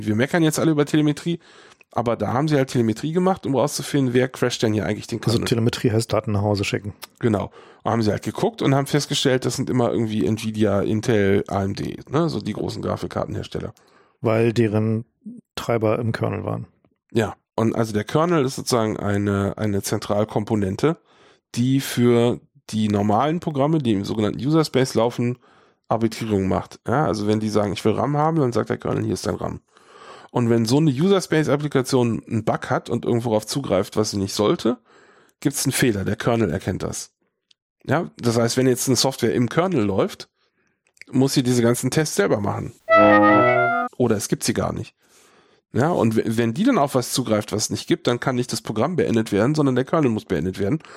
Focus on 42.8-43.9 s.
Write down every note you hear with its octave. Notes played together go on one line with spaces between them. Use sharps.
G#2 E5
D#5
D#5
B2 E5
F#5
F5
B3